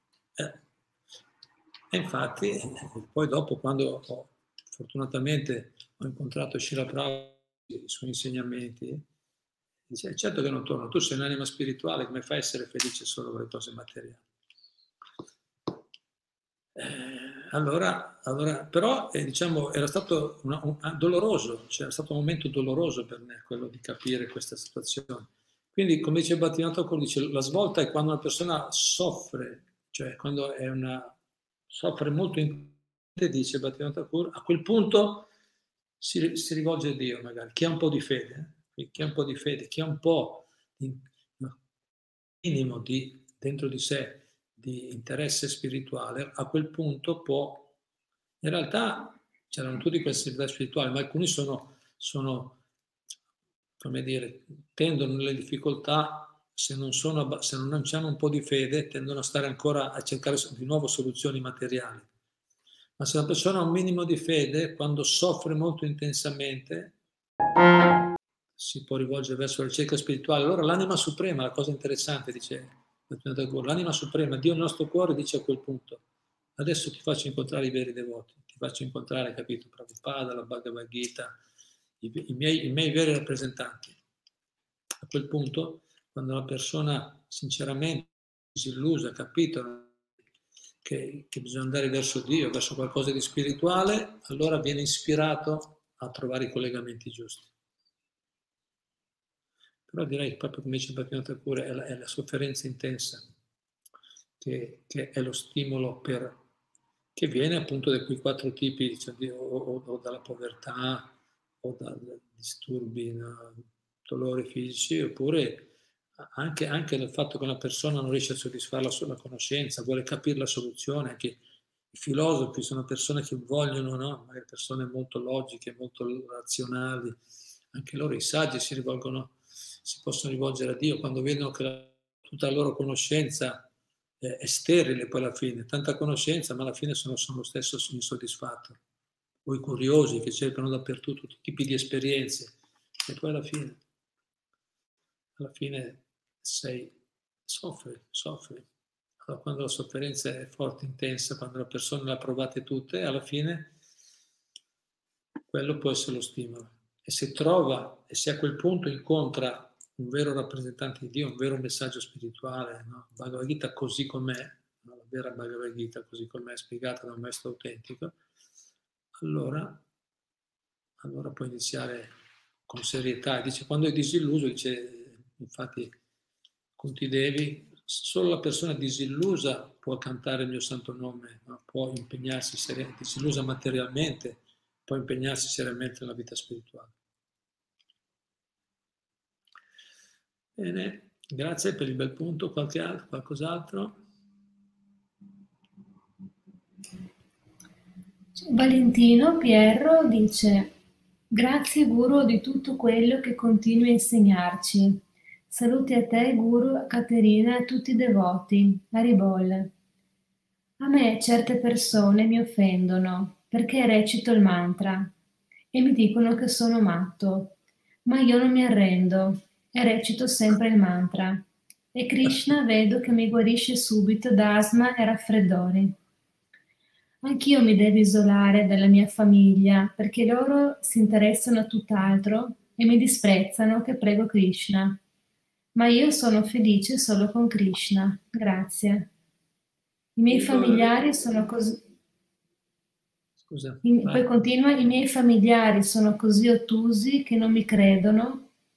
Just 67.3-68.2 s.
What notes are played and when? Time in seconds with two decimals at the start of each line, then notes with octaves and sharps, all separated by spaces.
67.40 G#5
67.56 F3 A#5
67.74 A#5
67.90 G#5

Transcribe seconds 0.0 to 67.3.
Eh. E infatti, poi dopo, quando ho, fortunatamente ho incontrato Shira Prabhupada, i suoi insegnamenti, dice, certo che non torno, tu sei un'anima spirituale, come fai a essere felice solo con le cose materiali? Eh, allora, allora, però eh, diciamo, era stato una, un, ah, doloroso, cioè stato un momento doloroso per me quello di capire questa situazione. Quindi, come dice Battinato dice, la svolta è quando una persona soffre, cioè quando è una, soffre molto in dice Battinato a quel punto si, si, rivolge a Dio magari, chi ha un po' di fede, eh? chi ha un po' di fede, chi ha un po' di no, minimo di, dentro di sé di interesse spirituale, a quel punto può, in realtà c'erano tutti questi interesse spirituali, ma alcuni sono, sono, come dire, tendono nelle difficoltà, se non, sono, se non hanno un po' di fede, tendono a stare ancora a cercare di nuovo soluzioni materiali. Ma se una persona ha un minimo di fede, quando soffre molto intensamente,